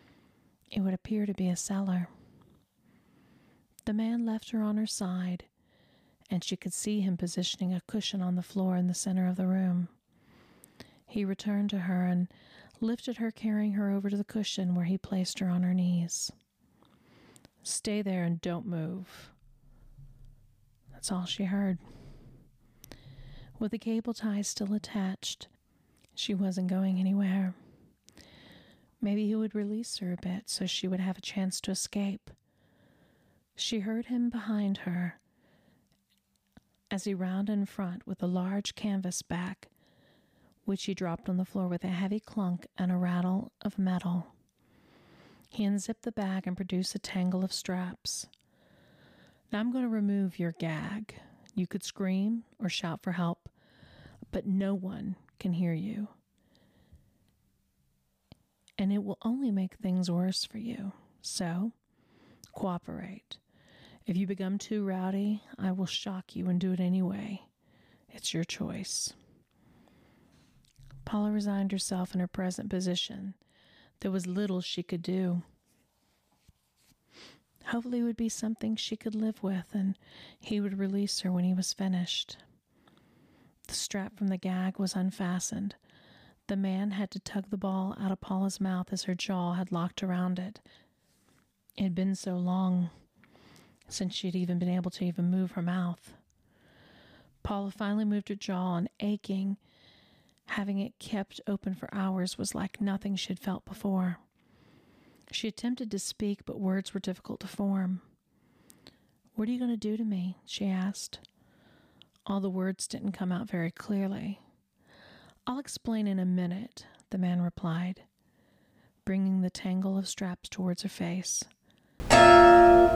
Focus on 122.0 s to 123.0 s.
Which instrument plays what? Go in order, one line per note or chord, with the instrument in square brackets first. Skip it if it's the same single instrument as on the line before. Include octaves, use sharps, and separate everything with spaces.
[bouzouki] A#2 F4 E5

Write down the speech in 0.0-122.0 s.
It would appear to be a cellar. The man left her on her side, and she could see him positioning a cushion on the floor in the center of the room. He returned to her and lifted her, carrying her over to the cushion where he placed her on her knees. Stay there and don't move. That's all she heard. With the cable ties still attached, she wasn't going anywhere. Maybe he would release her a bit so she would have a chance to escape. She heard him behind her as he rounded in front with a large canvas back which he dropped on the floor with a heavy clunk and a rattle of metal. He unzipped the bag and produced a tangle of straps. Now I'm going to remove your gag. You could scream or shout for help, but no one can hear you. And it will only make things worse for you. So, cooperate. If you become too rowdy, I will shock you and do it anyway. It's your choice. Paula resigned herself in her present position. There was little she could do. Hopefully, it would be something she could live with, and he would release her when he was finished. The strap from the gag was unfastened. The man had to tug the ball out of Paula's mouth as her jaw had locked around it. It had been so long since she had even been able to even move her mouth. Paula finally moved her jaw and aching Having it kept open for hours was like nothing she had felt before. She attempted to speak, but words were difficult to form. What are you going to do to me? she asked. All the words didn't come out very clearly. I'll explain in a minute, the man replied, bringing the tangle of straps towards her face.